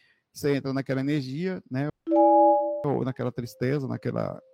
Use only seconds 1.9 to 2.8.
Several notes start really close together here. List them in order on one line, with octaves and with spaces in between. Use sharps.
E4 D5 G#5